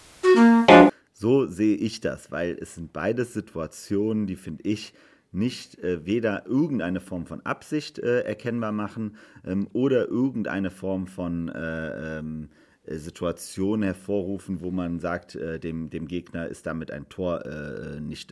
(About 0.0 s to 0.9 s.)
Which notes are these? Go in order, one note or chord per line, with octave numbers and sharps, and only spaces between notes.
F#4
A#3
F3 F#3 G#3 D4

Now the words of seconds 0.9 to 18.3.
so sehe ich das, weil es sind beides Situationen, die finde ich nicht äh, weder irgendeine Form von Absicht äh, erkennbar machen ähm, oder irgendeine Form von äh, ähm, Situation hervorrufen, wo man sagt, äh, dem, dem Gegner ist damit ein Tor äh, nicht